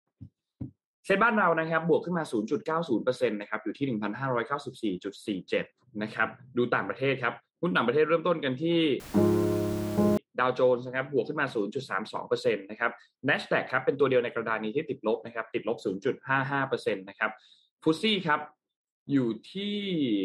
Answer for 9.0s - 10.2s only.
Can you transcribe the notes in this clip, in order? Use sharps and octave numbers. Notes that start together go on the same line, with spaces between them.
G#2 F3 G#3
F3 G#3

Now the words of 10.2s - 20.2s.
ดาวโจนส์นะครับบวกขึ้นมา 0.32%นะครับ NASDAQ ครับเป็นตัวเดียวในกระดานนี้ที่ติดลบนะครับติดลบ 0.55%นะครับ ฟุซี่ครับอยู่ที่